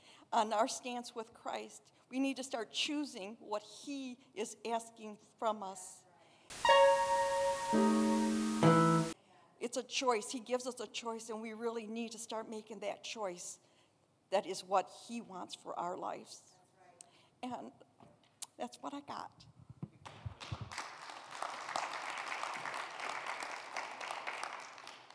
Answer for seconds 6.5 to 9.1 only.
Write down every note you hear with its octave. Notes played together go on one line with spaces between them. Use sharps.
C#5 A#5
A3 D#4 G4
E3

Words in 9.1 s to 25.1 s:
It's a choice. He gives us a choice, and we really need to start making that choice. That is what He wants for our lives. And that's what I got.